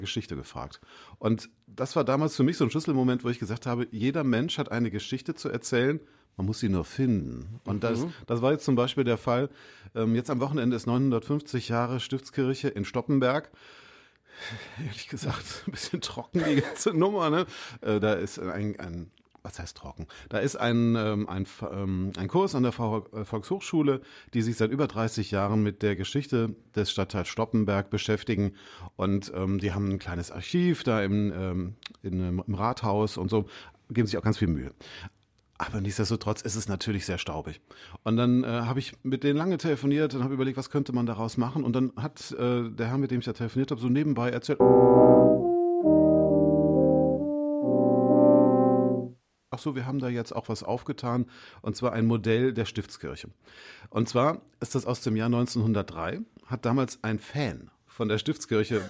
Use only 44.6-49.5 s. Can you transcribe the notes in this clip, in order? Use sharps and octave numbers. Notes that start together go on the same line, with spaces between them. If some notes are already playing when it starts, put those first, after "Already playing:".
Already playing: C2 B2 G3
D#4
F4
D#2 D#3 G3 D#4
D4
C4
D4
B2 G3 C4
D4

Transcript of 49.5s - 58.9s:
ach so, wir haben da jetzt auch was aufgetan. Und zwar ein Modell der Stiftskirche. Und zwar ist das aus dem Jahr 1903, hat damals ein Fan von der Stiftskirche